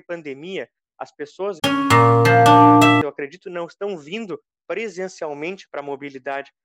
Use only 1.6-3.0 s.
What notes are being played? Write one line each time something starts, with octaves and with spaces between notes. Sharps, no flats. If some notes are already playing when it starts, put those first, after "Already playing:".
C#4
A#2
F3
D4
E5